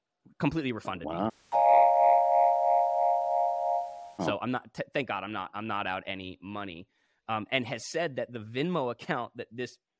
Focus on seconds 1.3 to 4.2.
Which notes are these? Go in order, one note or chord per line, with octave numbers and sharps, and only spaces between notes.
C#5 D#5 F5 G#5 A#5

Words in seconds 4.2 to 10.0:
me. So I'm not. T- thank God, I'm not. I'm not out any money. Um, and has said that the Venmo account that this